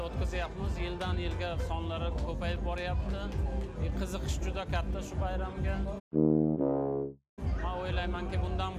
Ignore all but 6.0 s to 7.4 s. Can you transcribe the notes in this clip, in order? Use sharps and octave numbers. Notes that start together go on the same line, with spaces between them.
D#2
C#2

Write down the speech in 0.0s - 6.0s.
o'tkazyapmiz. Yildan yilga sonlari ko'payib boryapti. E, qiziqish juda katta shu bayramga.